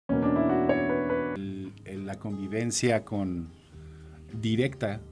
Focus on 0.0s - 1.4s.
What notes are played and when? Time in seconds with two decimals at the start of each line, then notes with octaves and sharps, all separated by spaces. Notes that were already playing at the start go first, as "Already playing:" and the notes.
0.09 E2 B2 A#3 C#4
0.23 D4
0.36 E4
0.49 F#4
0.69 C#5
0.89 B4
1.10 B4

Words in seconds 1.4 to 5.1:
la convivencia con directa